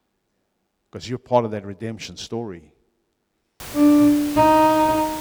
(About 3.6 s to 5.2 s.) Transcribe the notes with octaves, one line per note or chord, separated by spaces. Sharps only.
D4
D#4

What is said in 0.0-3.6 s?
Because you're part of that redemption story.